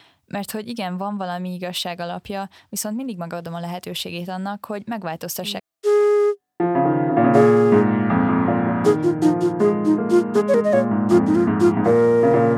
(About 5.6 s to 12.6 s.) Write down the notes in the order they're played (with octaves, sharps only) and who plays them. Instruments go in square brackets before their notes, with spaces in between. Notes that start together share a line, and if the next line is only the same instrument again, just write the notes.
[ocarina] G#4
[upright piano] F3
C#3
D#3
C#3
A#2
C#3
[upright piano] A#2 [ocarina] G#4
[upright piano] G#2
F2
F2
A#2
A#2
[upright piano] D#3 [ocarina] G#4
[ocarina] F4
[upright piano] F3 [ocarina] D#4
[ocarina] F4
[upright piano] G#3 [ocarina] G#4
[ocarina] D#4
[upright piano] A#3
[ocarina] F4
[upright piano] G#3 [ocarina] G#4
[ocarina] C#5
[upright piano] G#3 [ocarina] A#4
[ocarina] D#5
[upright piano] A#2 [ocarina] C#5
[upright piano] G#2
[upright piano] F2 [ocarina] F4
[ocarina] D#4
F4
[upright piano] G#2
[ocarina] F4
[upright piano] G#2
[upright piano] A#2 [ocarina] A#4
[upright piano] C#3
A#2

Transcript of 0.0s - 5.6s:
mert hogy igen, van valami igazság alapja, viszont mindig megadom a lehetőségét annak, hogy megváltoztassák